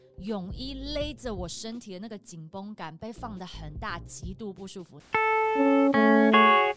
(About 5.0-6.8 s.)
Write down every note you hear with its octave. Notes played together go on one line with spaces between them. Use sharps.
A4
C#4
A3 C#4
F#4 G#4 C#5